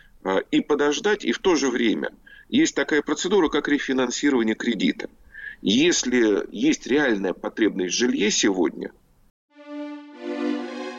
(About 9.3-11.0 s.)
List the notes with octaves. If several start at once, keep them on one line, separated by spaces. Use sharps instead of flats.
D4
B3 D4 F4 B4 D5
F#4 C5 G#5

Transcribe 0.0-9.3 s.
а, и подождать, и в то же время есть такая процедура, как рефинансирование кредита. Если есть реальная потребность в жилье сегодня,